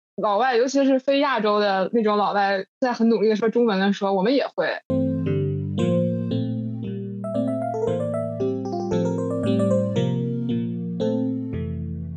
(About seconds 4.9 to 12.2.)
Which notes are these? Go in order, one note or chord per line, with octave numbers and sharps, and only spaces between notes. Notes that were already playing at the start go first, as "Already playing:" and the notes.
Already playing: G2 E3 A3 C4 C5
G2 D3 G3
A2 F3 A#3 C5
A#2 A3 C4
A#2 G3 A#3
E5
A#2 A3 C4 D5
E5
F5
A4
A#4
A2 E3 A#3 C5
D5
E5
A2 G3 C4 G4
G4
F4
G4
A2 F3 C4 A4
A#4
C5
D5
A2 G3 C4 D5
D5
C5
C3 F3 A#3 A#4
A#2 F3 A#3
A#2 A3 C4 A4
F2 C3 E3 A3